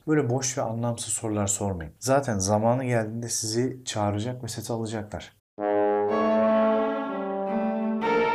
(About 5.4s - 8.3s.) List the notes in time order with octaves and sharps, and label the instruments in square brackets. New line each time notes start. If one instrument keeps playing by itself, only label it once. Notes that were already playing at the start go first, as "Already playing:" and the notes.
[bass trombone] G#2
[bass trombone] A3 [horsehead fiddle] C#5
[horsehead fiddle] C#4
[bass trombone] G3
[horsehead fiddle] A3
[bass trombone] A#1 [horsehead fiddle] A4 A#4